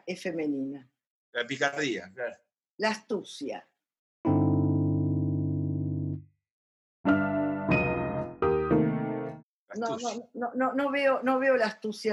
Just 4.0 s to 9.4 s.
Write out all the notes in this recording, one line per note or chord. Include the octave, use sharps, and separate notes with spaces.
G2 D3 C4 D#4 E4
G1 G2 D4 E5 F6
F1 C#2 F#3 D#5 D#7
D#2 G4 A#4 D#6
C3 D#3 A3 A#3